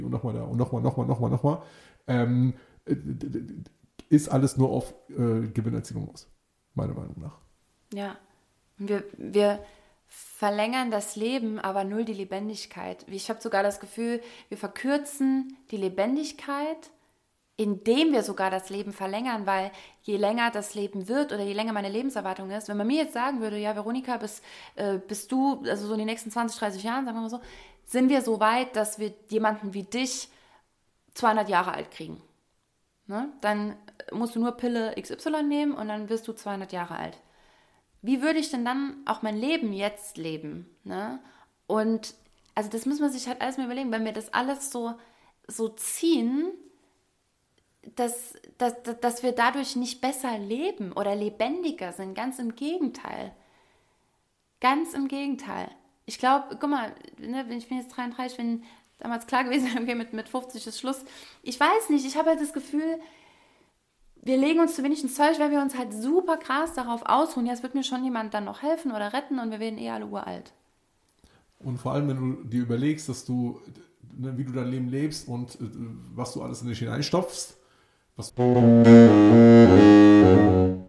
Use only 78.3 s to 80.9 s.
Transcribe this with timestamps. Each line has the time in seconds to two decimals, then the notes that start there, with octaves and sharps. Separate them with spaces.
78.38 B2
78.54 B2
78.60 A#2
78.84 A#2
79.07 G#2
79.30 A#2
79.66 F#2
79.76 G#2
80.22 F#2
80.34 G#2
80.47 F#2